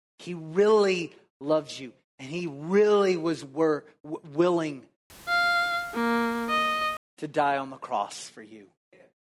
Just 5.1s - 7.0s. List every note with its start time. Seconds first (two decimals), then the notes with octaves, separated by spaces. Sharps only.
5.28 F5
5.94 A#3
6.50 D#5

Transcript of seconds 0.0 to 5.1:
He really loves you. And he really was wor- willing